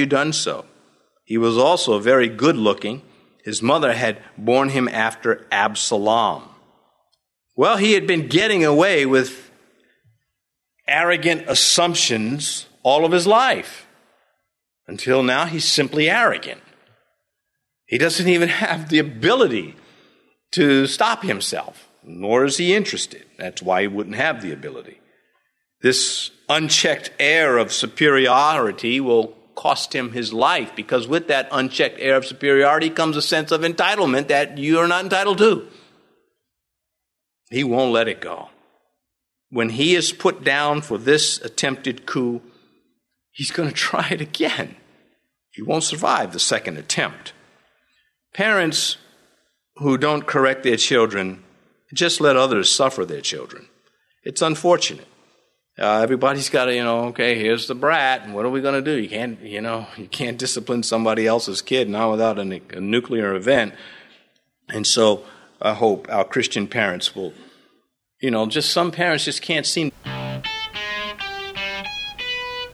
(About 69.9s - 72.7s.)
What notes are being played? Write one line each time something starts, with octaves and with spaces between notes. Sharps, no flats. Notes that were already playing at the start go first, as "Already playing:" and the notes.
C2
A4
G#3
G4
G3
G#5
B4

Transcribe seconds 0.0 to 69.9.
you done so? He was also very good looking. His mother had borne him after Absalom. Well, he had been getting away with arrogant assumptions all of his life. Until now, he's simply arrogant. He doesn't even have the ability to stop himself. nor is he interested. That's why he wouldn't have the ability. This unchecked air of superiority will cost him his life because with that unchecked air of superiority comes a sense of entitlement that you are not entitled to. He won't let it go. When he is put down for this attempted coup, he's going to try it again. He won't survive the second attempt. Parents who don't correct their children just let others suffer their children. It's unfortunate. Uh, everybody's got to, you know, okay, here's the brat, and what are we going to do? You can't, you know, you can't discipline somebody else's kid now without a, a nuclear event. And so I hope our Christian parents will, you know, just some parents just can't seem